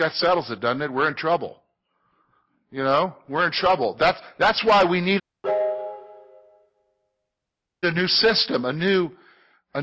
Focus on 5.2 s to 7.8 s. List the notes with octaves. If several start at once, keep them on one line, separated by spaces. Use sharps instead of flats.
G4 G#4 C5 D#5 G#5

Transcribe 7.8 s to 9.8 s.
a new system, a new, a